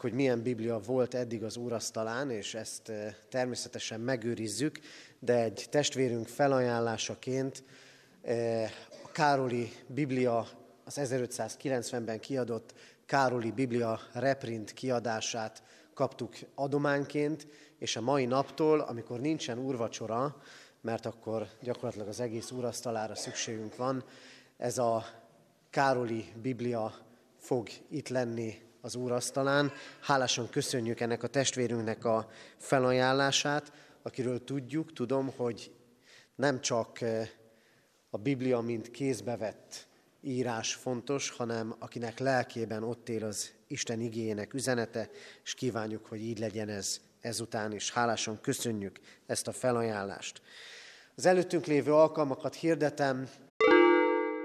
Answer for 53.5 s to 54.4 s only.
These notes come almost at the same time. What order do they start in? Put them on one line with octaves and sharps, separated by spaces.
A4 B4 D#4 F4